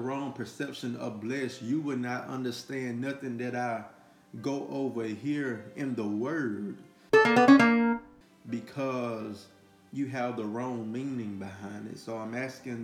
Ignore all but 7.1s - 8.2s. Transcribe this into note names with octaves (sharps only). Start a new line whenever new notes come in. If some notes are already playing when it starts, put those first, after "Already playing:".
A4
A#3
B3
C#4
A#3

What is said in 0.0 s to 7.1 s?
wrong perception of blessed, you will not understand nothing that I go over here in the word